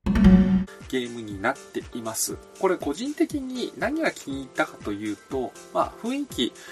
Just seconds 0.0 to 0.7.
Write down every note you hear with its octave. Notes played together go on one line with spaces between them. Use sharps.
F#3
A3
F#3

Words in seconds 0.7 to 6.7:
ゲームになっています。これ個人的に何が気に入ったかというと、まあ雰囲気、